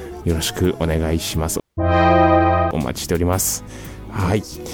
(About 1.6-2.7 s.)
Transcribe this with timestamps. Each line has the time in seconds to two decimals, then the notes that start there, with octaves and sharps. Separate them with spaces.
1.77 F2 E4 C5 D#5 G5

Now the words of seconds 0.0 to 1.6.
よろしくお願いします。